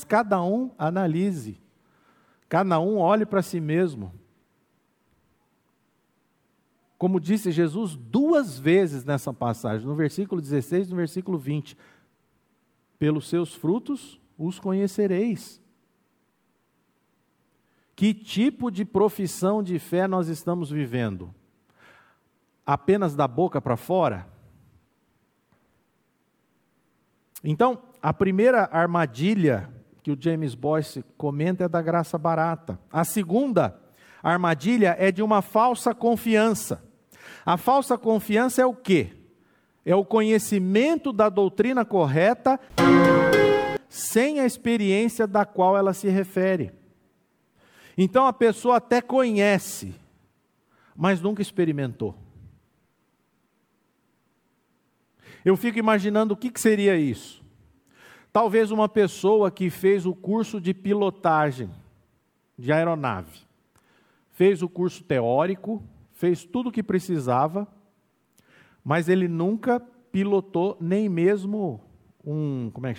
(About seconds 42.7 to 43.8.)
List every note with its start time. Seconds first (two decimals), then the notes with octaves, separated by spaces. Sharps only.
42.78 F3 C#4
43.04 D#3
43.33 G#4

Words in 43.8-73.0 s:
sem a experiência da qual ela se refere. Então a pessoa até conhece, mas nunca experimentou. Eu fico imaginando o que, que seria isso. Talvez uma pessoa que fez o curso de pilotagem de aeronave, fez o curso teórico, fez tudo o que precisava, mas ele nunca pilotou nem mesmo um, como é que